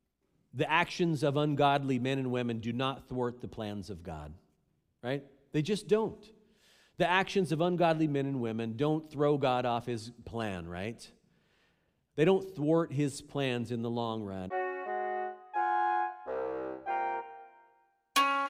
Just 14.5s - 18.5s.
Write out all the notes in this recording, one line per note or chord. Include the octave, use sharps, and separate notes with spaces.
C#4 F#4
G#3 F#4
F4 F#5 G#5
C2
C3 A#3 F4 A#4 G5
C#4